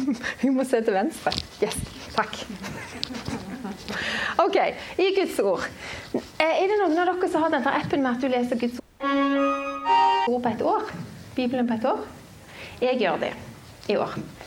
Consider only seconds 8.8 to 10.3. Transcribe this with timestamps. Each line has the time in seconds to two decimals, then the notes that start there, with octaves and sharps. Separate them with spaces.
9.01 C#4 C#5
9.38 D#6
9.86 G4 A#5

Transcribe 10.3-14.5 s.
ord på et år? Bibelen på et år? Jeg gjør det i år.